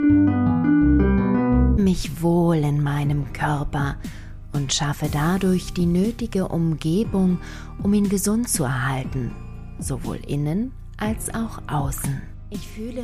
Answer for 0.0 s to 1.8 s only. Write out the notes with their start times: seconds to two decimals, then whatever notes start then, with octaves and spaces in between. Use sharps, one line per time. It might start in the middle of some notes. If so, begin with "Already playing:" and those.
Already playing: D4
0.10 G2
0.27 B3
0.46 E3
0.64 D4
0.82 C2
0.99 G3
1.18 B2
1.34 B3
1.52 C2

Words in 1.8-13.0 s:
mich wohl in meinem Körper und schaffe dadurch die nötige Umgebung, um ihn gesund zu erhalten, sowohl innen als auch außen. Ich fühle